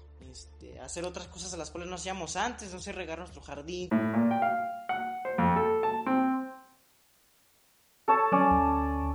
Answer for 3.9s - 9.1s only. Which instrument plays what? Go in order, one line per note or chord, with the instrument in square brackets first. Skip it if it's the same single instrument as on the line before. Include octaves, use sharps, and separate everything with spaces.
[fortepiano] A2
A#2
G5
F5
F#5
C5
F2
A4
A5
C4
[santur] A4 C#5 A5
[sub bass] F#3 [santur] C#4 D5
[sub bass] D2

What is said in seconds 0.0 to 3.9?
este, hacer otras cosas a las cuales no hacíamos antes, no sé, regar nuestro jardín,